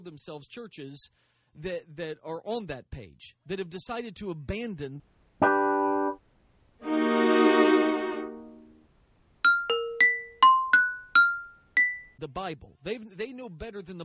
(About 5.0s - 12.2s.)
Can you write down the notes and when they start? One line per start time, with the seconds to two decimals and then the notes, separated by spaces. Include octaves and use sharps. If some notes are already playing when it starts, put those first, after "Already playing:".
5.42 D4 G4 B4
6.85 A#3 D#4 F#4 G4
9.45 F6
9.70 A#4
10.01 B6
10.43 C6
10.73 F#6
11.15 F6
11.77 B6